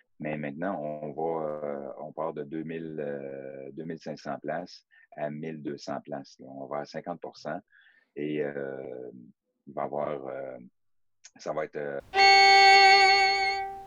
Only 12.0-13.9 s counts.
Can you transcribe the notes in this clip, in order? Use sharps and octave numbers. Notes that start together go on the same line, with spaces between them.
G4 C#7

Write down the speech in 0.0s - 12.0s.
Mais maintenant, on euh, part de 2000, 2500 euh, places à 1200 places. On va à 50% et il va avoir, ça va être